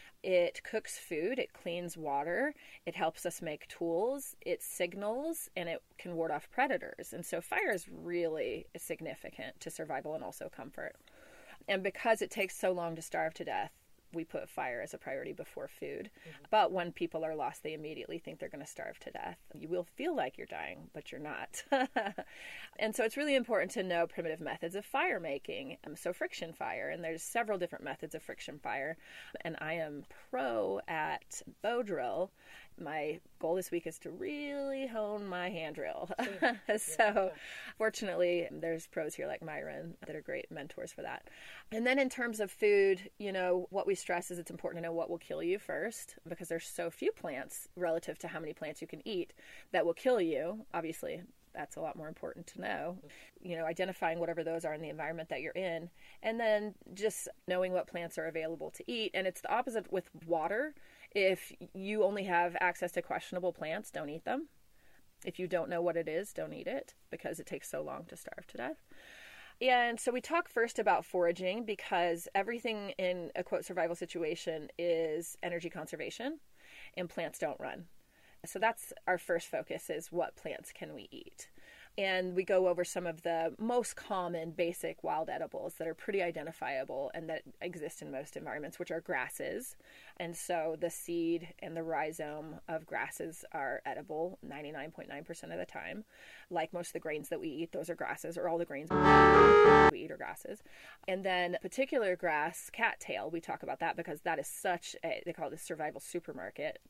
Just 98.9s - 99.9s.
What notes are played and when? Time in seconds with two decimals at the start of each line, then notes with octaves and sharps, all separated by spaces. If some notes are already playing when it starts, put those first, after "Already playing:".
Already playing: D2 D3 F#3
99.03 G4 A4
99.33 G#4 A#4
99.63 D2 D3 F#3 G4 A4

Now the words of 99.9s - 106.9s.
we eat are grasses. And then particular grass, cattail, we talk about that because that is such a, they call it a survival supermarket.